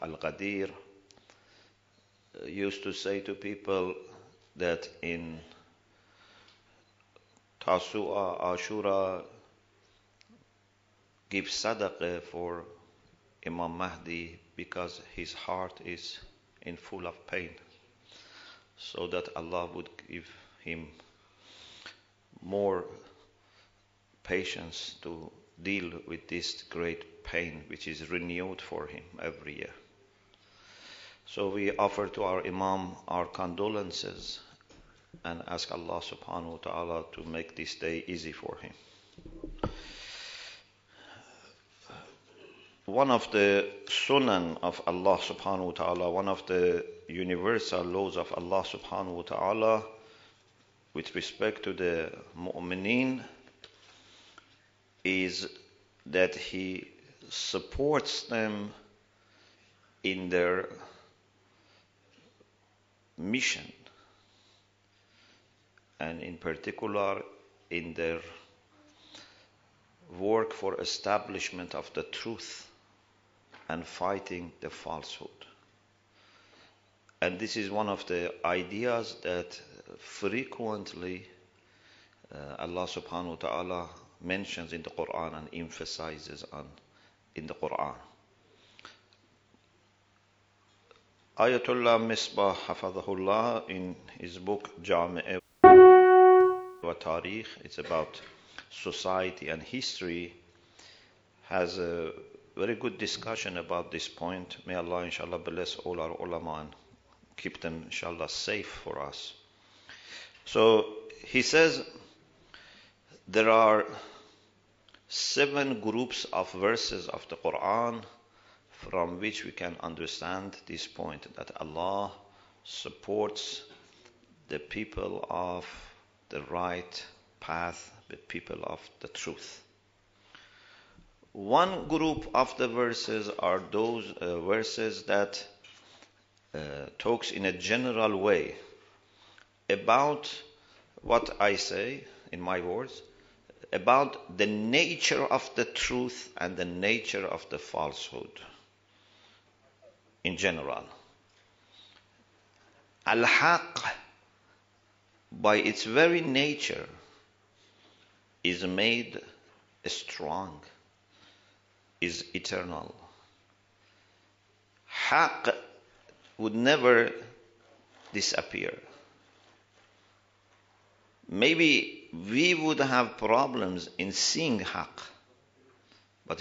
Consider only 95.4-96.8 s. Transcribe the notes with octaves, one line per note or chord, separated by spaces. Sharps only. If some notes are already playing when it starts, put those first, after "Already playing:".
F#4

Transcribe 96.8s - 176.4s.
wa Tarikh, it's about society and history, has a very good discussion about this point. May Allah inshallah bless all our ulama and keep them inshallah safe for us. So he says there are seven groups of verses of the Quran from which we can understand this point that Allah supports the people of the right path, the people of the truth. One group of the verses are those uh, verses that uh, talks in a general way about what I say in my words about the nature of the truth and the nature of the falsehood in general. Al-Haq by its very nature is made strong, is eternal. Haq would never disappear. Maybe we would have problems in seeing Haq, but